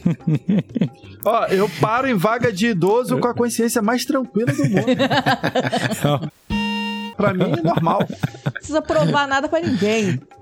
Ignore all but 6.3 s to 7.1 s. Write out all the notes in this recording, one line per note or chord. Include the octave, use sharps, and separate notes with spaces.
G#3 D4 A#4